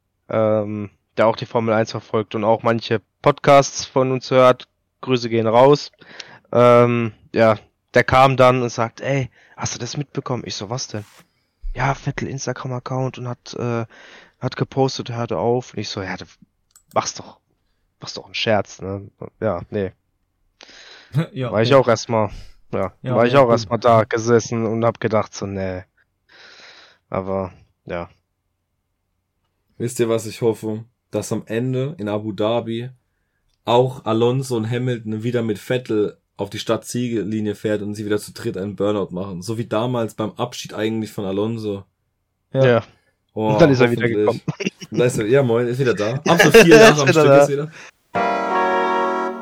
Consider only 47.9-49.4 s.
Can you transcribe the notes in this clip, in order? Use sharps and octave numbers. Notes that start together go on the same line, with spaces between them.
G3 A#3 C#4 E4 B4
F#4 A#4 C#5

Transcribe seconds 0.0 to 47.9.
ähm, der auch die Formel 1 verfolgt und auch manche Podcasts von uns hört, Grüße gehen raus. Ähm, ja, der kam dann und sagt, ey, hast du das mitbekommen? Ich so, was denn? Ja, Vettel Instagram-Account und hat, äh, hat gepostet, hörte auf. Und ich so, ja, du machst doch, machst doch einen Scherz, ne? Ja, nee. ja, War ich auch erstmal, ja, Ja, war ich auch erstmal da gesessen und hab gedacht so, nee. Aber, ja. wisst ihr, was ich hoffe? Dass am Ende in Abu Dhabi auch Alonso und Hamilton wieder mit Vettel auf die Stadtziellinie fährt und sie wieder zu dritt einen Burnout machen. So wie damals beim Abschied eigentlich von Alonso. Ja. Ja. Oh, Und dann ist er wieder hoffentlich. Er, ja moin, ist wieder da. Ab so vier Er Jahre am Stück da. ist wieder.